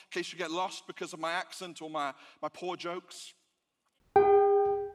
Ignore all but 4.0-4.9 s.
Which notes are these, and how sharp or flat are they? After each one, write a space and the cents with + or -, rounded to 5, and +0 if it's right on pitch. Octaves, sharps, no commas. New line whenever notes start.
G#4 -45 G5 +0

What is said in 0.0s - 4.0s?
case you get lost because of my accent or my, my poor jokes.